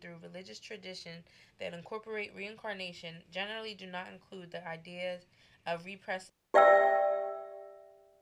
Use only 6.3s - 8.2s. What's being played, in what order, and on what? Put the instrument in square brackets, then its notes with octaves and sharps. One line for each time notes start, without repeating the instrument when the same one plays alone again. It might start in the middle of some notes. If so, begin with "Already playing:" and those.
[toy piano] G4 D5 E5 G5 E6